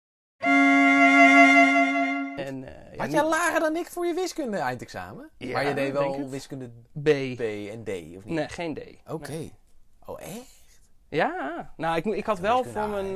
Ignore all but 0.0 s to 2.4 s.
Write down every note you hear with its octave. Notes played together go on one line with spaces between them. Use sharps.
C#4 F5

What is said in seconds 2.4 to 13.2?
En, eh, ja, Had niet- jij lager dan ik voor je wiskunde eindexamen? Ja, maar je deed wel wiskunde B. B en D, of niet? Nee, geen D. Oké. Nee. Oh, echt? Ja, nou, ik, ik had wel voor mijn.